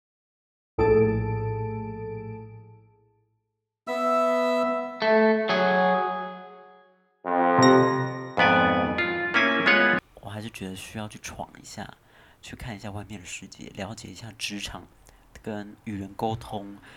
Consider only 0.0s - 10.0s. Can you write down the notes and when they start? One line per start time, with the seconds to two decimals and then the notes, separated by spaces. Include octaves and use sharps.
0.78 A#1 A2 G#4 A4 A5 D7
3.88 B3 E5 E6
5.02 A3
5.49 F#3 G#4
7.26 F2
7.58 C3 A#6
8.37 F2 G#2 B3 D5 G#5
8.98 F4
9.34 A#3 C#4 E4 G#5
9.66 G#3 B3 F4 B4 C#5 F#5